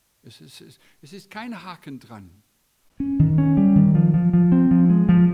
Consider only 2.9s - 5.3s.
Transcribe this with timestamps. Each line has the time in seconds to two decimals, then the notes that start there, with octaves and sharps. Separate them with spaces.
3.00 C#4
3.19 D#3
3.38 C#4
3.57 G3
3.76 D#3
3.95 F3
4.14 F3
4.33 F3
4.52 C4
4.71 F3
4.90 G#3
5.09 F3